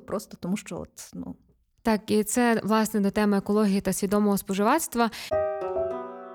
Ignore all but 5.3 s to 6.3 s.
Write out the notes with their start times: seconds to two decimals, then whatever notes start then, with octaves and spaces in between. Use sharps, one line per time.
5.31 G4 D#5
5.61 F#3
5.76 E5
5.91 B3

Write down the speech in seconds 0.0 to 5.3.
просто тому, що от ну. Так, і це власне до теми екології та свідомого споживацтва.